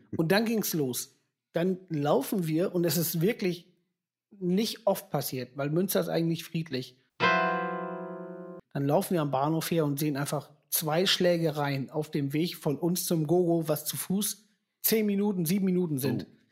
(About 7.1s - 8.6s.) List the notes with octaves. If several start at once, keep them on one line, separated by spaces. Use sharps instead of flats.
F3 F#3 E4 B4 C5